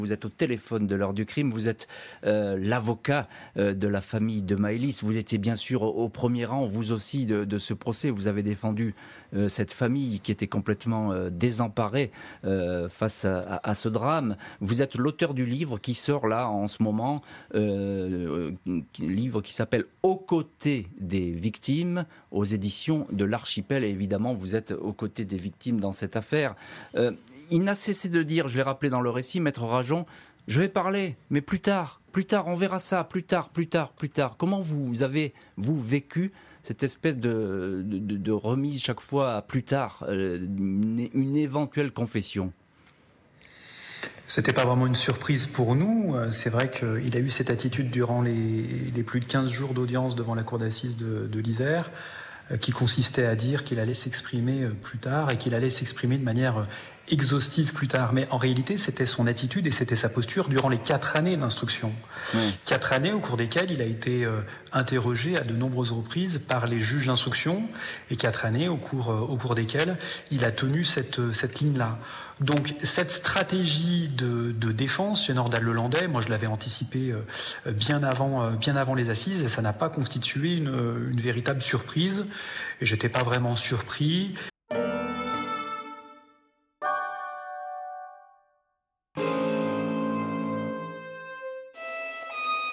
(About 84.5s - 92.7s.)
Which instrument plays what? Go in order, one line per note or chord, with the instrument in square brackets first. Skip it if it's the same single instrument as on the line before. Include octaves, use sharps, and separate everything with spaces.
[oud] D#2 G3 [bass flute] B3 [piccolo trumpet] A4 [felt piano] A#4 D5
[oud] D4
[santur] D5 F#5 G5 C#6
[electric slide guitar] E3 A3 C#4 [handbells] D4 G#4 A#4 [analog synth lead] C5
[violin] E5
D#6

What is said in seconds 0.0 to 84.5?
Vous êtes au téléphone de l'heure du crime. Vous êtes euh, l'avocat euh, de la famille de Maëlys. Vous étiez bien sûr au, premier rang, vous aussi, de, ce procès. Vous avez défendu euh, cette famille qui était complètement désemparée face à, ce drame. Vous êtes l'auteur du livre qui sort là en ce moment, livre qui s'appelle Aux côtés des victimes aux éditions de l'Archipel. Et évidemment, vous êtes aux côtés des victimes dans cette affaire. Euh, il n'a cessé de dire, je l'ai rappelé dans le récit, Maître Rajon, je vais parler, mais plus tard, plus tard, on verra ça, plus tard, plus tard, plus tard. Comment vous avez, vous, vécu cette espèce de, remise chaque fois à plus tard, euh, une, éventuelle confession? C'était pas vraiment une surprise pour nous. Euh, c'est vrai qu'il a eu cette attitude durant les, plus de 15 jours d'audience devant la cour d'assises de, de l'Isère. Euh, qui consistait à dire qu'il allait s'exprimer euh, plus tard et qu'il allait s'exprimer de manière euh, exhaustive plus tard, mais en réalité, c'était son attitude et c'était sa posture durant les quatre années d'instruction. Quatre années au cours desquelles il a été interrogé à de nombreuses reprises par les juges d'instruction et quatre années au cours, au cours desquelles il a tenu cette, cette ligne-là. Donc cette stratégie de, défense chez Nordal Lelandais, moi je l'avais anticipé euh, bien avant, euh, bien avant les assises et ça n'a pas constitué une, une, véritable surprise. Et j'étais pas vraiment surpris